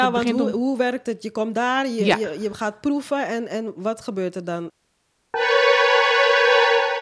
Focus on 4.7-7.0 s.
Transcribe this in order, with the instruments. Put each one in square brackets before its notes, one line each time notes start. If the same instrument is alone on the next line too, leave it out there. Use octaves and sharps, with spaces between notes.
[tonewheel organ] A#4 G5 A5 [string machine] B4 C#5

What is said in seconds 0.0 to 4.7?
ja want hoe, om- hoe werkt het? Je komt daar, je, Ja. je, je gaat proeven en, en wat gebeurt er dan?